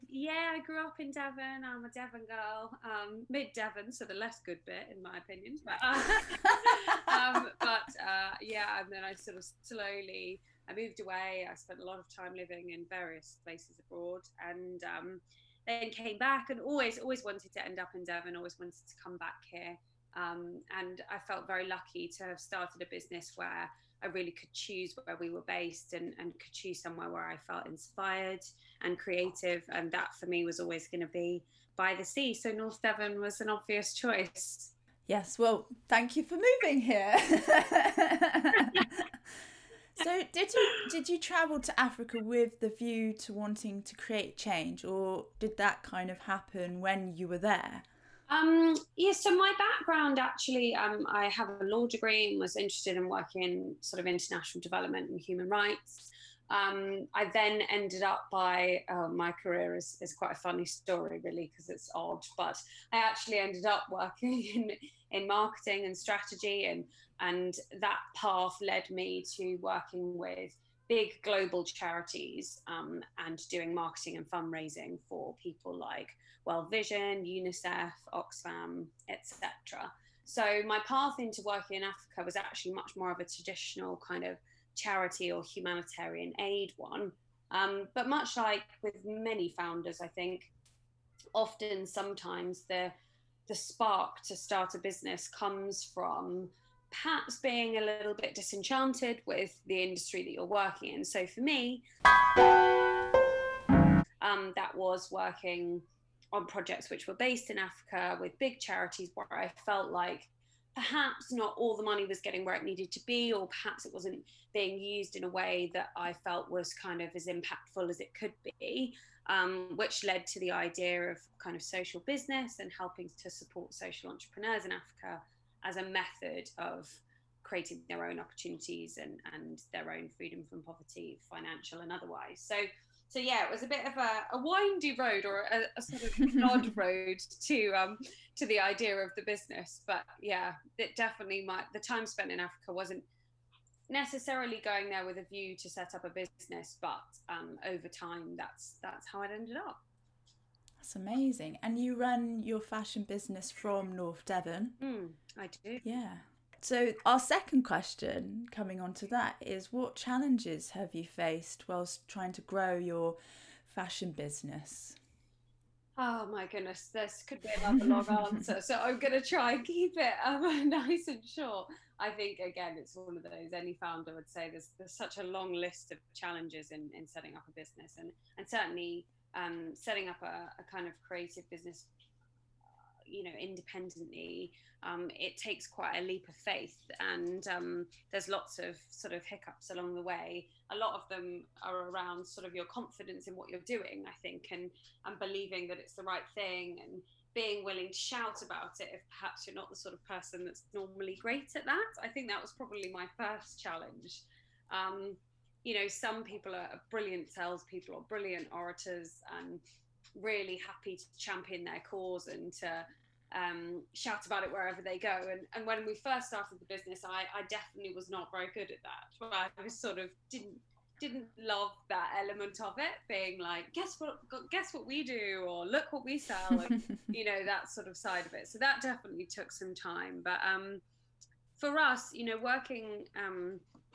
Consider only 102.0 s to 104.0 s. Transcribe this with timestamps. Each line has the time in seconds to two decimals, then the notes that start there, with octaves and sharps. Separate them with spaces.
102.05 B5 C#6 D#6 G6 G#6 B6
102.36 F#4 B4 F#5 G5 A5
103.14 C5
103.69 G#1 F#2